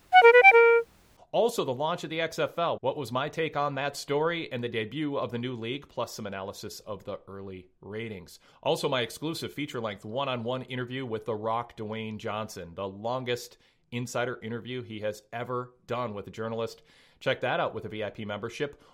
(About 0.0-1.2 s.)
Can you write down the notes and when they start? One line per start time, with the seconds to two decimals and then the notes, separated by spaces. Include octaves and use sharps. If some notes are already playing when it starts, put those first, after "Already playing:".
0.13 F#5
0.23 A#4
0.33 B4
0.43 G5
0.53 A#4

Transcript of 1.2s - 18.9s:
Also, the launch of the XFL. What was my take on that story and the debut of the new league, plus some analysis of the early ratings. Also, my exclusive feature length one on one interview with The Rock Dwayne Johnson, the longest insider interview he has ever done with a journalist. Check that out with a VIP membership.